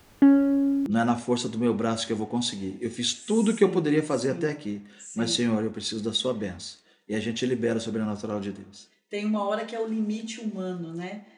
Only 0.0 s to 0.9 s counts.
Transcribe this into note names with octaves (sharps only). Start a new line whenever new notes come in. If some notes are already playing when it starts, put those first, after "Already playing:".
C#4